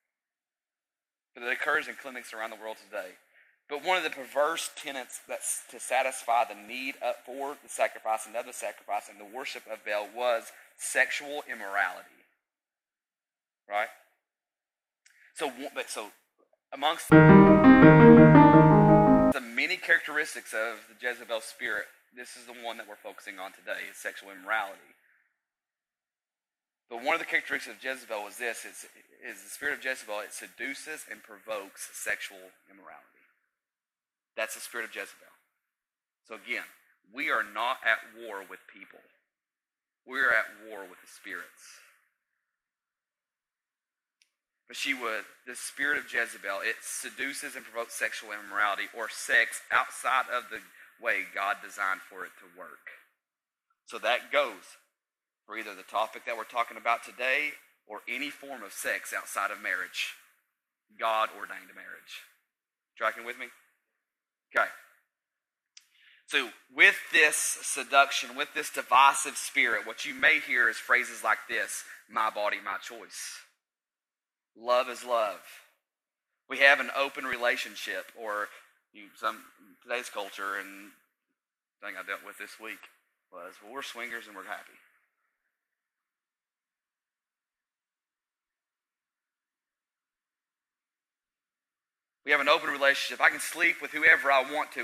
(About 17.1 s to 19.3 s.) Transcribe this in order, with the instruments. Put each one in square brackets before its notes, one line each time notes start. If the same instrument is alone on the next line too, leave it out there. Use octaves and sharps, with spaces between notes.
[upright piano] D#3
G3
D#4
C4
D#3
A#3
D#3
D4
D#3
G#3
D#4
C4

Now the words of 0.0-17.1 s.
but it occurs in clinics around the world today. But one of the perverse tenets that's to satisfy the need for the sacrifice and other sacrifice and the worship of Baal was sexual immorality. Right? So, but so amongst